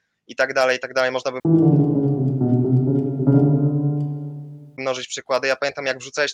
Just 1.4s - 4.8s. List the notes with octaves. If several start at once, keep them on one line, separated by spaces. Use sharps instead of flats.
E3
D#3
D3
C#3
C#3
C3
B2
C3
C#3
C3
C#3
D3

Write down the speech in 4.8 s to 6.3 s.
mnożyć przykłady. Ja pamiętam, jak wrzucałeś